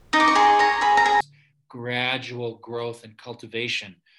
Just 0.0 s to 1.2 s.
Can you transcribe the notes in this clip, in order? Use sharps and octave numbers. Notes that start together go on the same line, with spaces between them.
D#4 D#6
D6
C#6
G#4 C6
C#5 A#5
G#4 B5
A#5
G#4